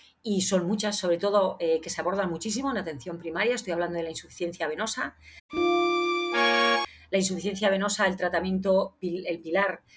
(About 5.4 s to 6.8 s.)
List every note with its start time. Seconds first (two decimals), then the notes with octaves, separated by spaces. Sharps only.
5.53 D#4 F4 D6
6.33 A#3 C#5 G#5 C#6